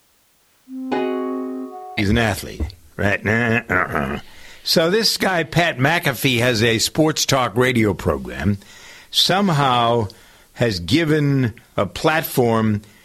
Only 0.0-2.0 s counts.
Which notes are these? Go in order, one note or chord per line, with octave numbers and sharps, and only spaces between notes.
C4
F#4 G#4 D#5
F#5